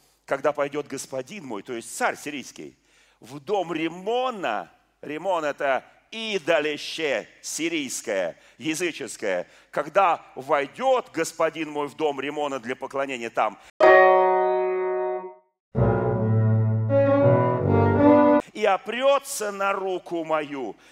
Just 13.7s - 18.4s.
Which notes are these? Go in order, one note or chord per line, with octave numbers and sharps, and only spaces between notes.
F#3 D#5
B1 A#2
A2
C#4
B2 E3
G1 A#3
B3 D4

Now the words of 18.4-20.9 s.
и опрется на руку мою,